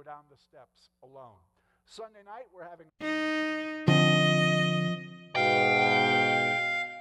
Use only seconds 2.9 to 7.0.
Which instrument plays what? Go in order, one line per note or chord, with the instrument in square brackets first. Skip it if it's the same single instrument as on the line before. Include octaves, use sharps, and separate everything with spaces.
[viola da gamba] D#4
[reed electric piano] D3 [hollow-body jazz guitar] F3 C4 [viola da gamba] D#5
[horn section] G#2 B2 [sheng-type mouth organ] F5 [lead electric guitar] G5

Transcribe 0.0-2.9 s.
down the steps alone. Sunday night, we're having